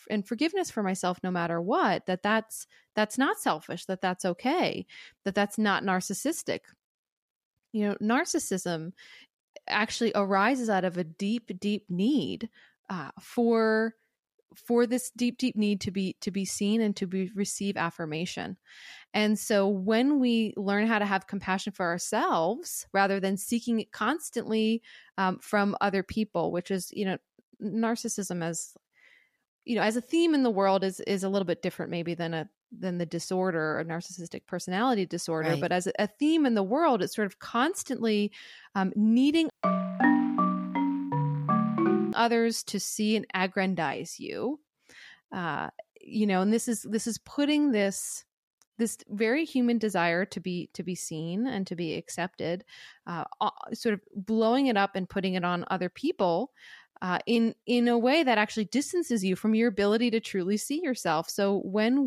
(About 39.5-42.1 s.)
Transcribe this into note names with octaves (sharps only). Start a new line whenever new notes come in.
F#3 E5
B3 D4
F#3
C#4
D3
F#3 A3
E4
G#3 F#4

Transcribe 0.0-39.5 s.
and, forgiveness for myself no matter what that that's that's not selfish that that's okay that that's not narcissistic. You know narcissism actually arises out of a deep deep need uh, for for this deep deep need to be to be seen and to be receive affirmation and so when we learn how to have compassion for ourselves rather than seeking it constantly um, from other people which is you know narcissism as you know as a theme in the world is is a little bit different maybe than a than the disorder or narcissistic personality disorder right. but as a, a, theme in the world it's sort of constantly um, needing